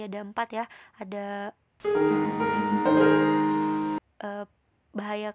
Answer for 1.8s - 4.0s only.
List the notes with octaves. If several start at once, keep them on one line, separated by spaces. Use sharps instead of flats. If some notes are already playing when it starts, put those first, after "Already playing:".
G#4
D#3 A#4
G#2
G#2
G#2 A#4
G#2
G#2
D#3 C5
G#4
D#3 A#4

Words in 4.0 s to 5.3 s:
uh, bahaya